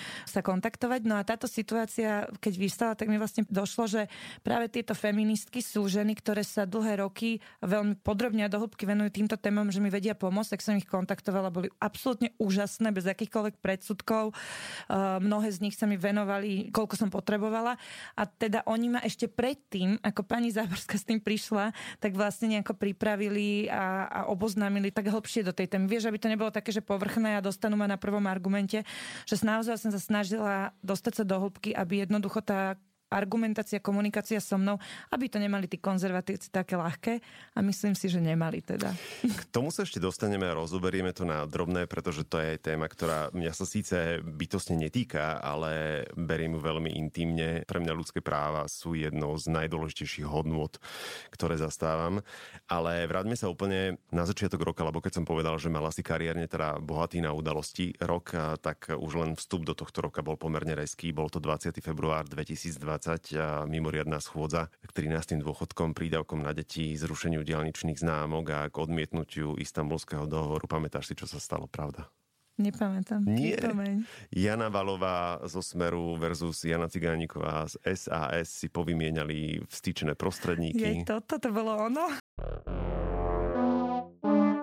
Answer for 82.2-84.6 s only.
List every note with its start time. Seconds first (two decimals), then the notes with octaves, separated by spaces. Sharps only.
82.38 D#1
82.67 F#1 F2
83.55 B3
84.24 G#3 D4